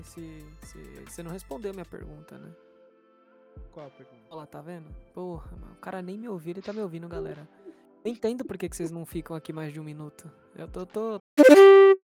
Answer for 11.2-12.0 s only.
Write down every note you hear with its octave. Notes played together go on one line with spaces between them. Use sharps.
D4
C5
D4
G4